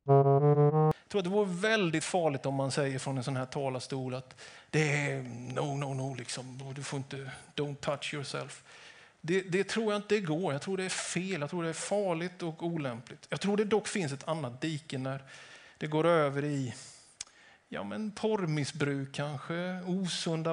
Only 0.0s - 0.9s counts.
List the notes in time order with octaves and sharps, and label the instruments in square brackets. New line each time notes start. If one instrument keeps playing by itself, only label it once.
[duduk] C#3
C#3
D3
D3
D#3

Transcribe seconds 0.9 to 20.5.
tror att det vore väldigt farligt om man säger från en sån här talarstol att det är no, no, no, liksom. du får inte, don't touch yourself. Det, det, tror jag inte går. Jag tror det är fel. Jag tror det är farligt och olämpligt. Jag tror det dock finns ett annat dike när det går över i ja, men porrmissbruk kanske, osunda